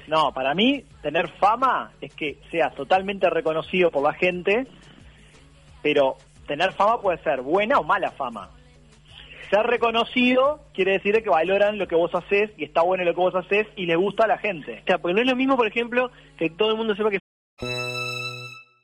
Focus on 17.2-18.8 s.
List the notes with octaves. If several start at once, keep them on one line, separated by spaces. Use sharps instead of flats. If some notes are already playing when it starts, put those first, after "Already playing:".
B2 E6